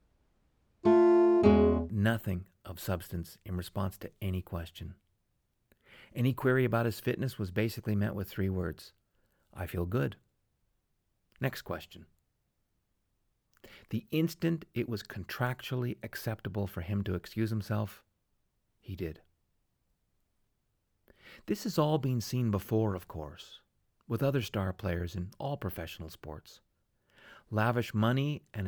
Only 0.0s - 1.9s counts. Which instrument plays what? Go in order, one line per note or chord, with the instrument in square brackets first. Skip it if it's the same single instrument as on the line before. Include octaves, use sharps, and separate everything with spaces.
[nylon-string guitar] A3 [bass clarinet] F4
[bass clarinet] E2 [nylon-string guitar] G#3 C#4 F#4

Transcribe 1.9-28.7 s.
nothing of substance in response to any question. Any query about his fitness was basically met with three words I feel good. Next question. The instant it was contractually acceptable for him to excuse himself, he did. This has all been seen before, of course, with other star players in all professional sports. Lavish money and